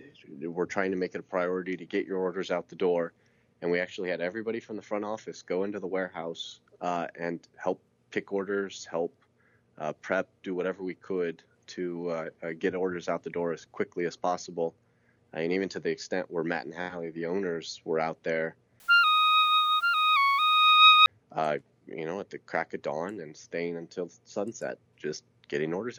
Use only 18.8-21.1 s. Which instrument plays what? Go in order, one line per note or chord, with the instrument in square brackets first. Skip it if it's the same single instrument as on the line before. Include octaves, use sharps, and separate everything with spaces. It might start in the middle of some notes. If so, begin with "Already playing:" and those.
[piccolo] F6
D#6
F6
D#6
C#6
D#6